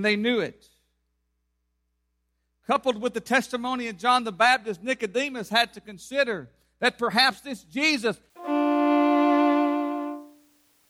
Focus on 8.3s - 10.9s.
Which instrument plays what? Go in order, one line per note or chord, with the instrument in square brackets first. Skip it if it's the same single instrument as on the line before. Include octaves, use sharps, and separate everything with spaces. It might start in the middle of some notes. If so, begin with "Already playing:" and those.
[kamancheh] D4 F4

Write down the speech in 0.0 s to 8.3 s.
they knew it. Coupled with the testimony of John the Baptist, Nicodemus had to consider that perhaps this Jesus